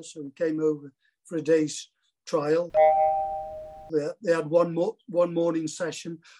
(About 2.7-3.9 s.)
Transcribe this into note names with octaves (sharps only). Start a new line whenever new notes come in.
D#5 G5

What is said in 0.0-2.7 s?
So we came over for a day's trial.